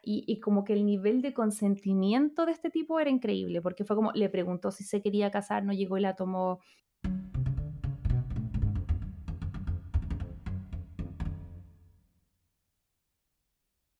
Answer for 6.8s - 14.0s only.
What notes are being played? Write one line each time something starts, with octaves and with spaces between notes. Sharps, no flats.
F#3
C3
C#3
D3
C#3
A#2
B2
A#2
A2
A2
G#2
F2
E2
F#2
E2
F2
F#2
F2
E2
F2
E2
F2
F#2
F2
F2
E2
F2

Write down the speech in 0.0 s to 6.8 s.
Y como que el nivel de consentimiento de este tipo era increíble, porque fue como, le preguntó si se quería casar, no llegó y la tomó,